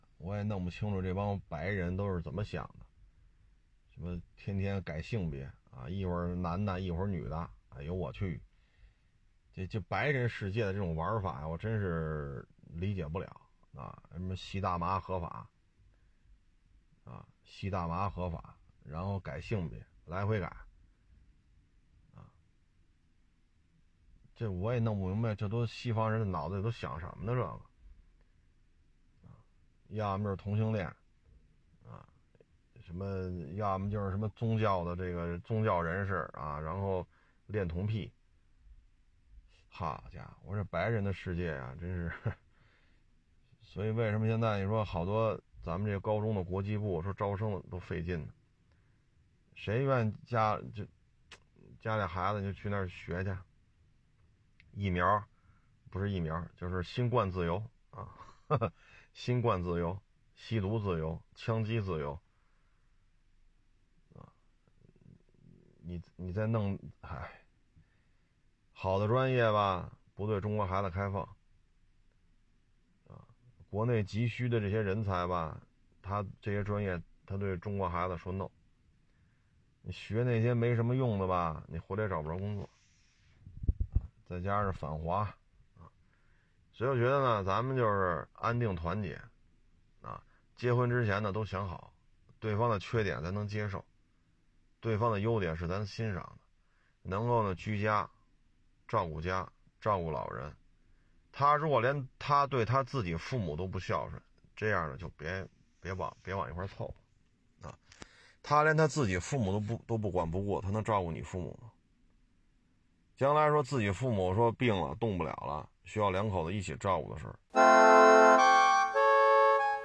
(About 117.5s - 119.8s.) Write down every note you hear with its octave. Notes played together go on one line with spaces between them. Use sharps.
A3 C4 F4 A4 E6
G5 C#6 D6
A4 C#5
G#5